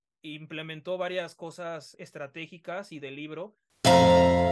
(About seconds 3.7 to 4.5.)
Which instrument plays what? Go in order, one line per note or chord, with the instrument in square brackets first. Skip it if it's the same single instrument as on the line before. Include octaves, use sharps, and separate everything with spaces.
[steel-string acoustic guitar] F2 E5 F5 A#5